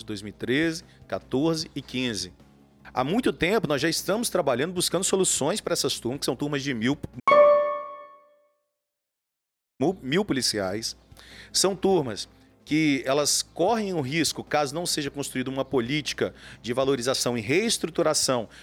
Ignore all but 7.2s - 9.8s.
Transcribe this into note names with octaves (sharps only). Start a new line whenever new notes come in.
D5 C#6